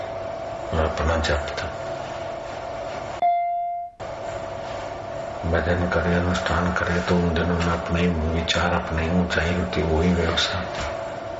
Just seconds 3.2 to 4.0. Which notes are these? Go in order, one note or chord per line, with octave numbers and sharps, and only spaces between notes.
F5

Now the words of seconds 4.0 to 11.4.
भजन करे अनुष्ठान करे तो उन दिनों में अपने ही विचार अपनी ऊंचाई होती वही व्यवसाय